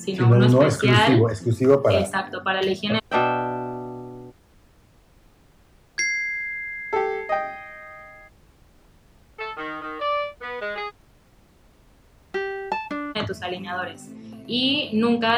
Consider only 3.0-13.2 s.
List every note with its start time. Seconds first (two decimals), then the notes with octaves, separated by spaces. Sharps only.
3.11 B2 D4 E5 G5
5.98 G#6 C7
6.93 G4 A4
7.29 D#5 G5
9.39 A4
9.57 D#3
9.81 D#3
10.00 D5
10.41 B3
10.60 G#3
10.76 G#4
12.34 G4
12.72 A5
12.91 D4